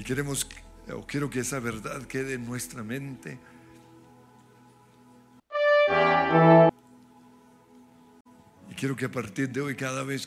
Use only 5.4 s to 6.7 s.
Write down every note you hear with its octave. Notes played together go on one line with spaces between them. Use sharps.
D5
E2 C#4 G4
E3 A4